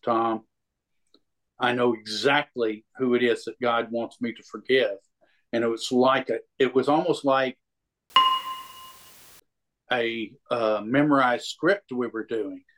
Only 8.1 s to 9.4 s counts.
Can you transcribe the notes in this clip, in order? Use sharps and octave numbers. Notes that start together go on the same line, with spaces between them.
C6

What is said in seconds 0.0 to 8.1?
Tom. I know exactly who it is that God wants me to forgive. And it was like a, it was almost like